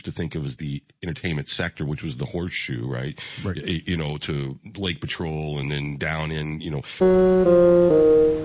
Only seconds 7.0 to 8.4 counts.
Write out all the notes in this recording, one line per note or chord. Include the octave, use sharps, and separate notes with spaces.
F#3
F3
D#3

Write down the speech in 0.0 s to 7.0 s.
to think of as the entertainment sector, which was the horseshoe, right? Right. You know, to Lake Patrol and then down in, you know,